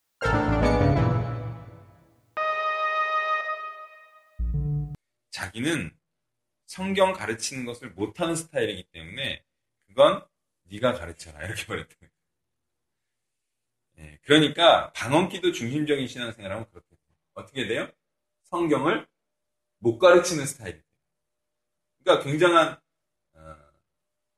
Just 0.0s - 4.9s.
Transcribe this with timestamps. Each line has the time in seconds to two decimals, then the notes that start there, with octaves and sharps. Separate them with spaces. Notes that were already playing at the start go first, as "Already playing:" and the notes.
0.21 A1 A4 A#4 C5 F6
0.33 A2 D4
0.48 A1 D4
0.61 A#1 G#3 B3 D4 D6 C#7
0.80 C2 G2 C#3
0.96 A#2 E3 E4
2.37 D#5
4.39 A#1
4.54 D3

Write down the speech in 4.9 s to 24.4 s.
자기는 성경 가르치는 것을 못하는 스타일이기 때문에 그건 네가 가르쳐라 이렇게 말했던 거예요. 예, 그러니까 방언기도 중심적인 신앙생활하면 그렇게 돼요. 어떻게 돼요? 성경을 못 가르치는 스타일이 돼요. 그러니까 굉장한 어,